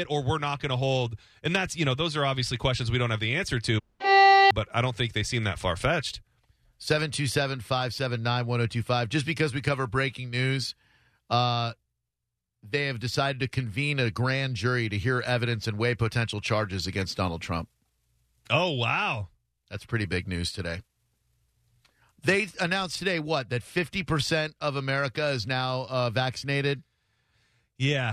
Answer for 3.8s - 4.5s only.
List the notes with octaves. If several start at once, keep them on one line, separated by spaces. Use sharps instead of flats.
G4